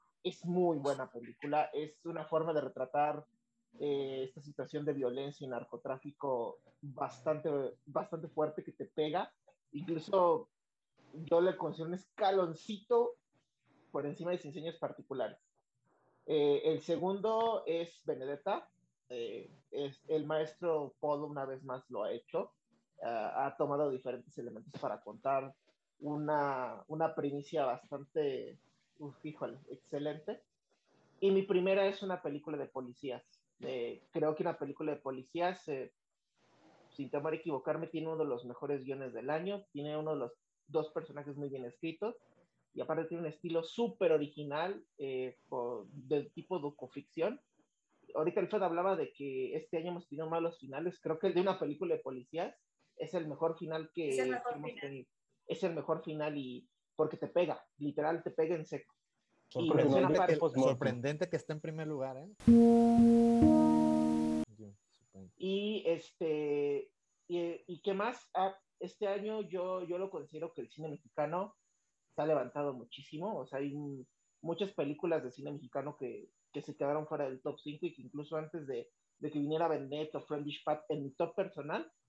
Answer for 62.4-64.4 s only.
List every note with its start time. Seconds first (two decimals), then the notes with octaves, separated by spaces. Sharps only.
62.48 A#3
62.98 A#3
63.42 D#4